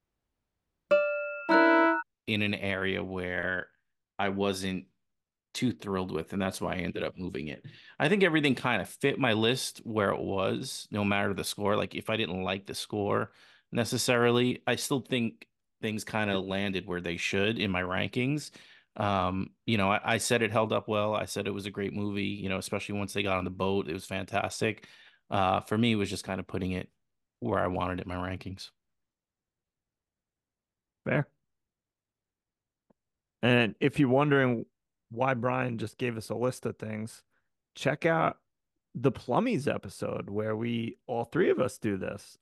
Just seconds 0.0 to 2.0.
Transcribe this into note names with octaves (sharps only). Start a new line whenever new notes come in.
D5 F6 E7
C#4 D4 E4 A#4 A#5 E6 F#6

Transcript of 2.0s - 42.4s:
in an area where I wasn't too thrilled with, and that's why I ended up moving it. I think everything kind of fit my list where it was, no matter the score. Like if I didn't like the score necessarily, I still think things kind of landed where they should in my rankings. Um, you know, I, I, said it held up well. I said it was a great movie, you know, especially once they got on the boat, it was fantastic. Uh, for me, it was just kind of putting it where I wanted it in my rankings. Fair. And if you're wondering why Brian just gave us a list of things, check out the Plummies episode where we all three of us do this.